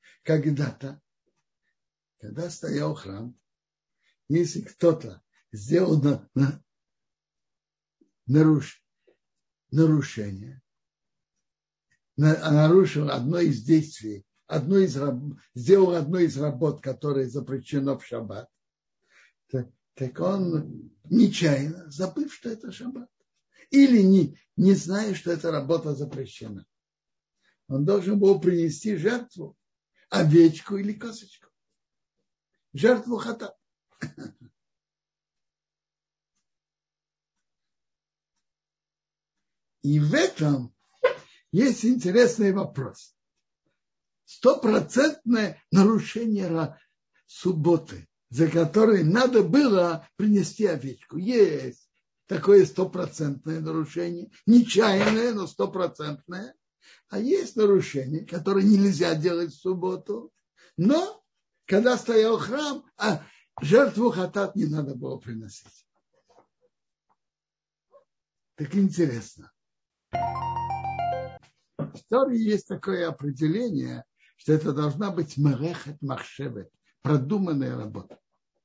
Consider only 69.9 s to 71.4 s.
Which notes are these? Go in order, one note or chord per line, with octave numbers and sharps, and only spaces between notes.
F2 C3 F3 F5
A#5
G5
C6
A#5
A#5
G5
G5
F5
C5